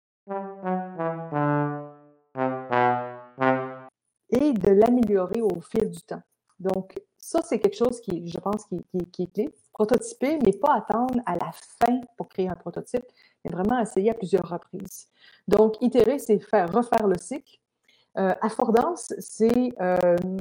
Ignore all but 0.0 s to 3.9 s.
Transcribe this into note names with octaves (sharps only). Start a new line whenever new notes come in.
G3
F#3
E3
D3
C3
B2
C3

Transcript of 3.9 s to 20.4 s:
et de l'améliorer au fil du temps. Donc, ça, c'est quelque chose qui, je pense, qui, est clé. Prototyper, mais pas attendre à la fin pour créer un prototype, mais vraiment essayer à plusieurs reprises. Donc, itérer, c'est faire refaire le cycle. Euh, affordance, c'est euh,